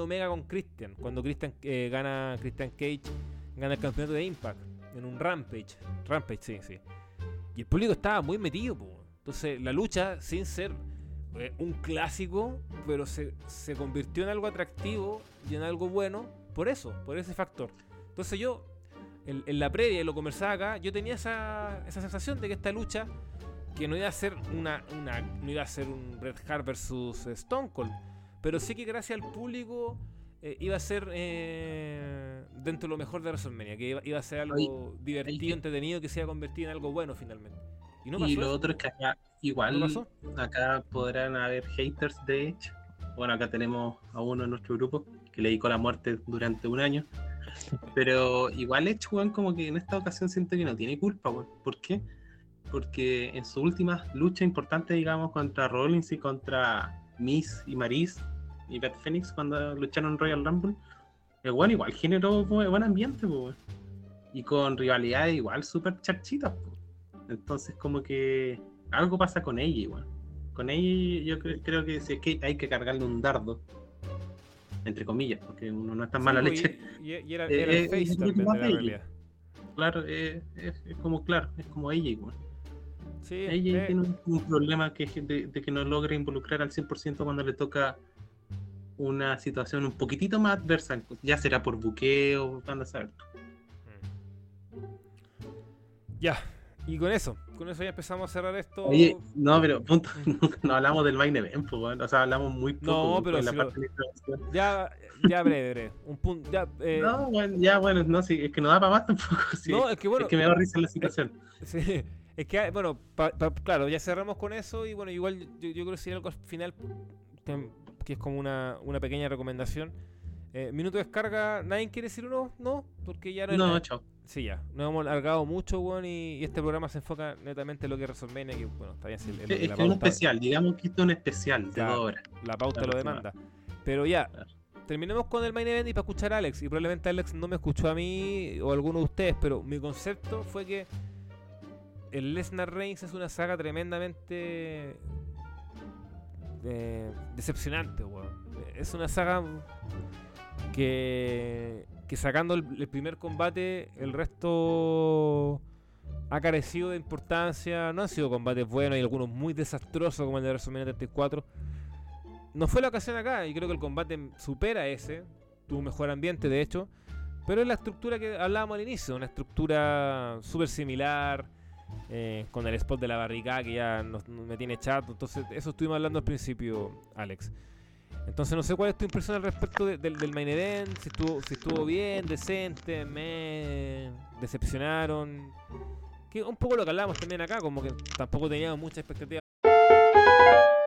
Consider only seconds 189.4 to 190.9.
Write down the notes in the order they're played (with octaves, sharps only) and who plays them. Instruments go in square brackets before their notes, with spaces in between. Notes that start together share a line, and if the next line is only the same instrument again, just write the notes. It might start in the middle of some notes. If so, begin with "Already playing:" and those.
[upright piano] A4 [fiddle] F5
[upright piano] A4
[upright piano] G#4 [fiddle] G#5
[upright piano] B4
B4
F5
D5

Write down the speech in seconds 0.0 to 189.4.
Omega con Christian, cuando Christian eh, gana Christian Cage, gana el campeonato de Impact en un Rampage. Rampage, sí, sí. Y el público estaba muy metido. Entonces, la lucha, sin ser eh, un clásico, pero se, se convirtió en algo atractivo y en algo bueno por eso, por ese factor. Entonces, yo, en, en la previa, y lo conversaba acá, yo tenía esa, esa sensación de que esta lucha, que no iba a ser una, una no iba a ser un Bret Hart versus Stone Cold, pero sí que gracias al público eh, iba a ser eh, dentro de lo mejor de WrestleMania, que iba, iba a ser algo divertido, entretenido, que se iba a convertir en algo bueno finalmente. Y no pasó. y lo eso. otro es que acá, igual, ¿No pasó? acá podrán haber haters de Edge. Bueno, acá tenemos a uno en nuestro grupo que le dedicó la muerte durante un año. Pero igual Edge, weón, como que en esta ocasión siento que no tiene culpa, weón. ¿Por qué? Porque en su última lucha importante, digamos, contra Rollins y contra Miss y Maris y Beth Phoenix cuando lucharon en Royal Rumble, el weón igual generó bu- buen ambiente, weón. Y con rivalidades igual súper charchitas, po. Entonces como que algo pasa con ella igual. Con ella yo cre- creo que, sí, que hay que cargarle un dardo. Entre comillas, porque uno no es tan Sí, mala leche. Y, y- y era, era eh, el face es también de más la de ella. realidad. Claro, eh, es, es como claro, es como ella igual. Sí, Ella eh, tiene un, un problema que es de, de que no logra involucrar al 100% cuando le toca una situación un poquitito más adversa. Ya será por buqueo, cuando saber. Ya, y con eso, con eso ya empezamos a cerrar esto. Oye, no, pero punto, no hablamos del main event, pues, o sea, hablamos muy poco No, pues, pero en la si lo- parte de introducción. Ya, ya breve, breve. Un punto, ya, eh, No, bueno, ya, bueno, no, sí, es que no da para más tampoco. sí. no, es que bueno, es que me da risa la situación. sí, es que, bueno, pa- pa- claro, ya cerramos con eso y bueno, igual yo, yo creo que sería algo al final que, es como una, una pequeña recomendación. Eh, minuto de descarga, ¿nadie quiere decir uno? No, porque ya no es No, chao. Sí, ya. Nos hemos alargado mucho, weón, y, y este programa se enfoca netamente en lo que es WrestleMania, que bueno, está bien, es la un especial, digamos que esto es un especial de dos horas. la pauta lo demanda. Pero ya, terminemos con el main event y para escuchar a Alex. Y probablemente Alex no me escuchó a mí o a alguno de ustedes, pero mi concepto fue que el Lesnar Reigns es una saga tremendamente eh, decepcionante, weón. Es una saga que, que sacando el, primer combate, el resto ha carecido de importancia. No han sido combates buenos, hay algunos muy desastrosos como el de WrestleMania 34. No fue la ocasión acá y creo que el combate supera ese. Tuvo un mejor ambiente, de hecho. Pero es la estructura que hablábamos al inicio, una estructura súper similar, eh, con el spot de la barricada que ya me tiene chato. Entonces, eso estuvimos hablando al principio, Alex. Entonces, no sé cuál es tu impresión al respecto de- del, main event, si estuvo, si estuvo bien, decente, me decepcionaron. Que un poco lo que hablábamos también acá, como que tampoco teníamos mucha expectativa